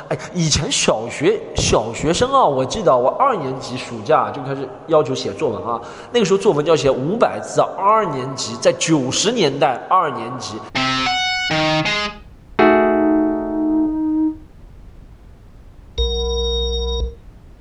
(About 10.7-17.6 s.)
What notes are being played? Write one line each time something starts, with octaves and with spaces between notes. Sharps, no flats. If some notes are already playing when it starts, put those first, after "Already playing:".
C3 C4
F#5
D#3
G#3
A3 D#4 F#4 G#4
B1 A#4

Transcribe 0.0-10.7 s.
哎，以前小学小学生啊，我记得我二年级暑假就开始要求写作文啊。那个时候作文就要写五百字啊。二年级在九十年代，二年级